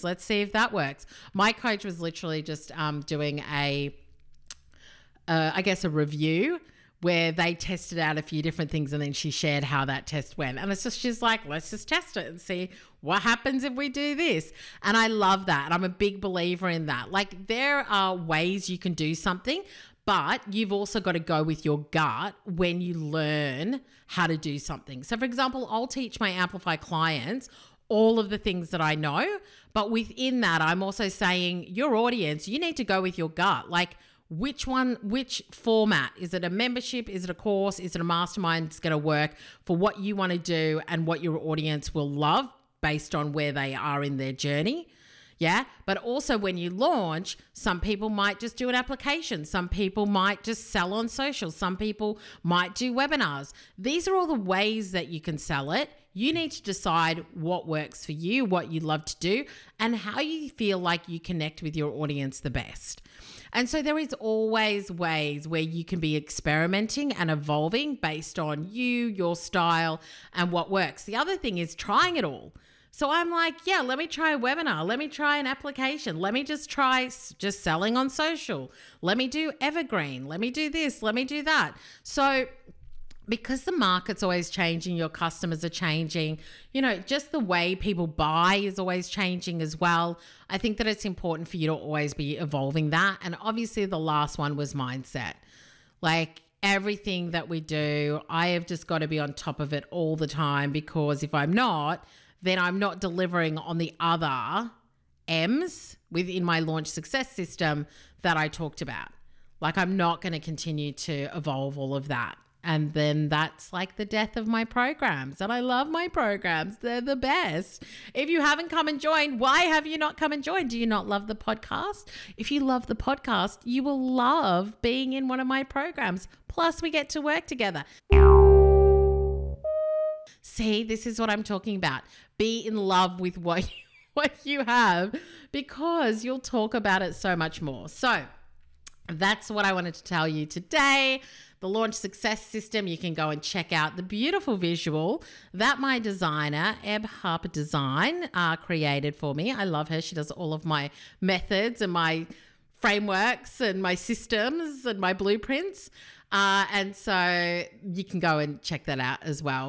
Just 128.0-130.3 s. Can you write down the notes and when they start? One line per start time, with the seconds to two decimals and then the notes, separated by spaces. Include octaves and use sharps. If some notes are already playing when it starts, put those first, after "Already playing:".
128.12 C#2 G4
129.65 D#5